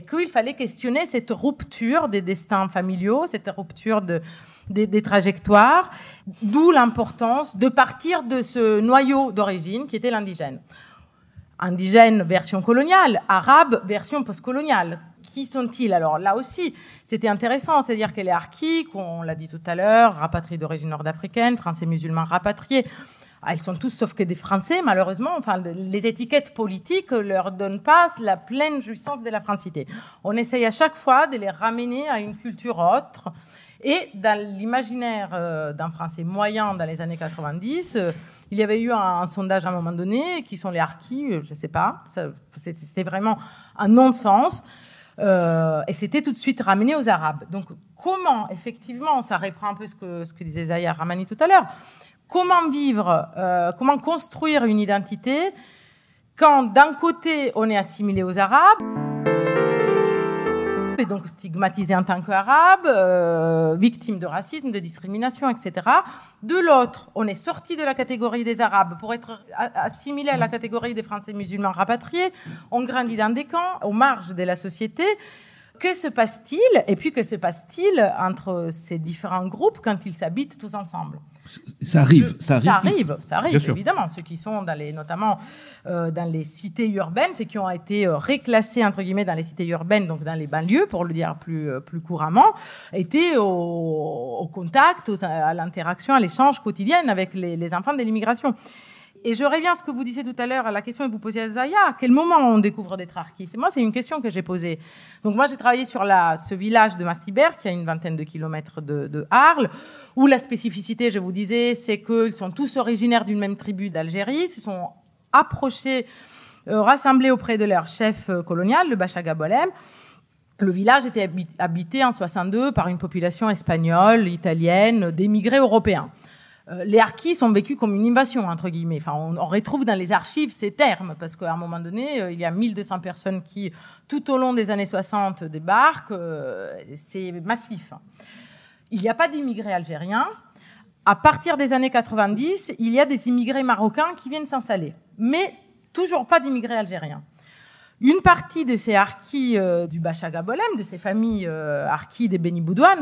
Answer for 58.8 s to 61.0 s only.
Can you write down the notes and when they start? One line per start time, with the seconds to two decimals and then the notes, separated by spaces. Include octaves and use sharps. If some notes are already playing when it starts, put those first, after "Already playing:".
Already playing: A3 C4 E4
58.96 D3
59.26 E3 A4 C5
59.47 C5
59.56 A#3 G4 A#4
59.71 A#4
59.80 A4
59.86 G3 G4
59.97 A4
60.17 E3
60.46 E2 A4
60.66 G4
60.77 G3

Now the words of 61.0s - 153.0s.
et donc stigmatisé en tant qu'Arabe, euh, victime de racisme, de discrimination, etc. De l'autre, on est sorti de la catégorie des Arabes pour être assimilé à la catégorie des Français musulmans rapatriés. On grandit dans des camps, aux marges de la société. Que se passe-t-il? Et puis que se passe-t-il entre ces différents groupes quand ils s'habitent tous ensemble? Ça arrive, ça arrive. Ça arrive, ça arrive évidemment. Ceux qui sont dans les, notamment euh, dans les cités urbaines, ceux qui ont été euh, réclassés entre guillemets dans les cités urbaines, donc dans les banlieues, pour le dire plus euh, plus couramment, étaient au, contact, à l'interaction, à l'échange quotidien avec les, les enfants de l'immigration. Et je reviens à ce que vous disiez tout à l'heure, à la question que vous posiez à Zaya, à quel moment on découvre des C'est Moi, c'est une question que j'ai posée. Donc moi, j'ai travaillé sur ce village de Mastibert, qui a une vingtaine de kilomètres de, Arles, où la spécificité, je vous disais, c'est qu'ils sont tous originaires d'une même tribu d'Algérie, se sont approchés, euh, rassemblés auprès de leur chef euh, colonial, le Bachaga Bolem. Le village était habité en 62 par une population espagnole, italienne, d'émigrés européens. Euh, les harkis sont vécus comme une invasion, entre guillemets. Enfin, on, retrouve dans les archives ces termes, parce qu'à un moment donné, euh, il y a 1200 personnes qui, tout au long des années 60, débarquent. Euh, c'est massif. Il n'y a pas d'immigrés algériens. À partir des années 90, il y a des immigrés marocains qui viennent s'installer, mais toujours pas d'immigrés algériens. Une partie de ces harkis euh, du Bachaga Bolem, de ces familles euh, des Béni-Boudouane,